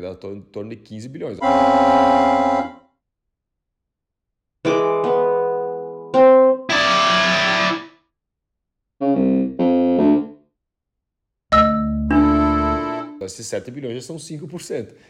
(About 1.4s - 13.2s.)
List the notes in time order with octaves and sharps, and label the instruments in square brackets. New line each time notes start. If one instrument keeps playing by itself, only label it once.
[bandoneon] E2 C4 C#4 F5 B5
[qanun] E3 G#3 D6
B3
C4
[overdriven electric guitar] E4 D5
[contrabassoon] C#3
C2
F2
D2
[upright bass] D2 [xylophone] D#5 E6
[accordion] A#2 E4 A4 [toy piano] D4